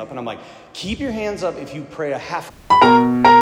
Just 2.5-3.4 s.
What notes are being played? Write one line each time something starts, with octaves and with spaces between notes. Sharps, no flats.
B5
B2 A#4 A#5
A#4 A#5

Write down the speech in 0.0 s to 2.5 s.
up, and I'm like, keep your hands up if you pray a half